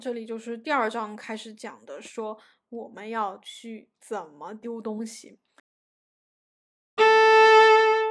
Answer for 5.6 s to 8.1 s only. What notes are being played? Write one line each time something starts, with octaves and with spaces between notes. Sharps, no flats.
A4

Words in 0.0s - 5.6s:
这里就是第二章开始讲的，说我们要去怎么丢东西。